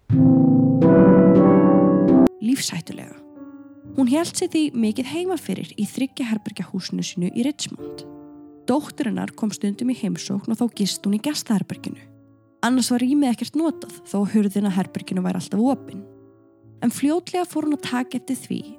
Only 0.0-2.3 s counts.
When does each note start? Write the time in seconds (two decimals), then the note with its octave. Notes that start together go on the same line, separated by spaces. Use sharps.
0.10 A#2 D3 E3 C4
0.82 F#3 G3 C#4 E4 B4
1.35 D4 G4 C#5
2.08 C4 E4 G4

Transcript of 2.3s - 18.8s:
lífsættulega. Hún held sér því mikið heima fyrir í þryggja herbergjahúsinu sinu í Richmond. Dótturinnar kom stundum í heimsókn og þá gist hún í gestaherberginu. Annars var rýmið ekkert notað þó hurðina herberginu væri alltaf opinn. En fljótlega fór hún að taka eftir því